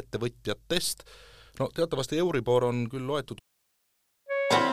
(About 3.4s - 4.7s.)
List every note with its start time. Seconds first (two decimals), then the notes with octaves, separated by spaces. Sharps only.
4.29 C#5
4.50 D3 E3 C4 F#4 C5 F5 B5